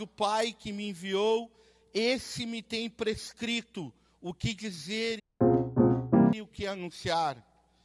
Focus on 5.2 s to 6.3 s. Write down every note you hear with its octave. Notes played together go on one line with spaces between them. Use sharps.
C#2 B2 G#3 C4 F4
C#2 B2 G#3 C4 F4
C3 E3 G3 A#3